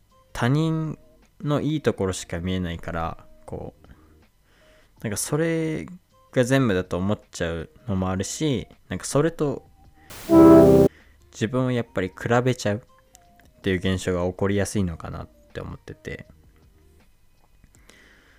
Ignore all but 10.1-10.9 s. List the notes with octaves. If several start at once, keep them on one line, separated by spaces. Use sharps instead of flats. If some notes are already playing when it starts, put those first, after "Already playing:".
E2 C3 G3 E4